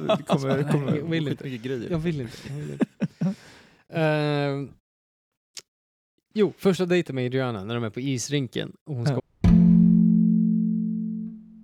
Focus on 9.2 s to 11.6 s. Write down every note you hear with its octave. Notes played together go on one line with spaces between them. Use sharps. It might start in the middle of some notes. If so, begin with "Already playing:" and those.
F3 A3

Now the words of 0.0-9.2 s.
Kommer, kommer Jag vill inte. Jag vill inte. Jag vill inte. Ehm, jo, första dejten med Adriana när de är på isrinken och hon ska Ja.